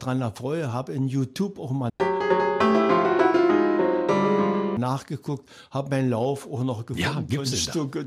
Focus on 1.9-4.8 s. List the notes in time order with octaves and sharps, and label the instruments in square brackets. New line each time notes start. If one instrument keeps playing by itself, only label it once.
[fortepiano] F#3 [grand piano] G4
[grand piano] G#4
[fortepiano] F#3
[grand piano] G#4
[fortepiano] A3 [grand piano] G4
[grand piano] E4
[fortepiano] F3 [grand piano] F4
[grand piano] F#4
[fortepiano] E4 [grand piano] F#4
[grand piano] F4
[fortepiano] G#3 [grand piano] D#4
[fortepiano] F#3 [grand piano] C4
[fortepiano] D3 [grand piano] G3
[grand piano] G#3
[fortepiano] F3